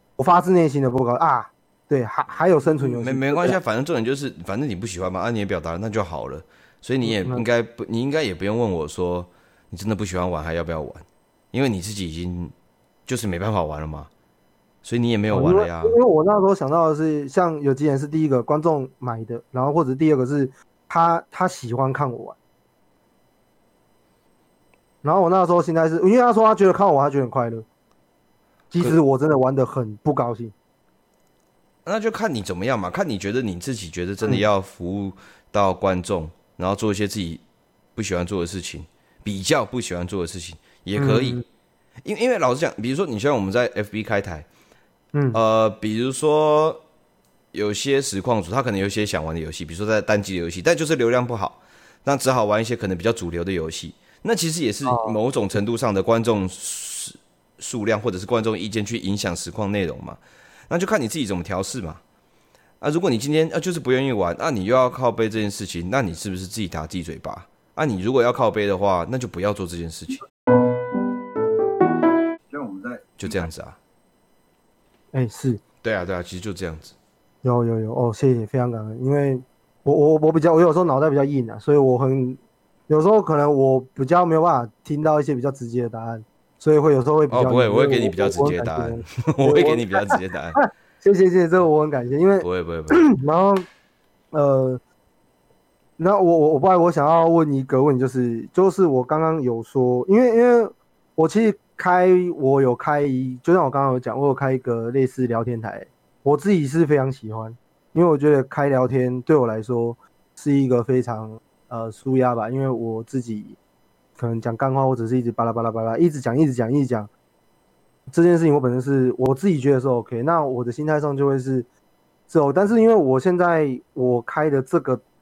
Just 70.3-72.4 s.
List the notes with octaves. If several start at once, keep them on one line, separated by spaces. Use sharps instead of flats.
B2 B4
G3 B3
A2 A4
G4
E3 B3 F#4
E4